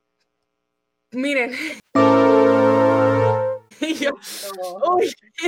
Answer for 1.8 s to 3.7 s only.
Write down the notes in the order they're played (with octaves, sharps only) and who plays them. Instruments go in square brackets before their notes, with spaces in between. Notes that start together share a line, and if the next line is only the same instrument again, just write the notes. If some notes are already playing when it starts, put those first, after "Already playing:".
[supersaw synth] A2 A4 A#4 [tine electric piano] C#4 E5 D6 [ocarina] C5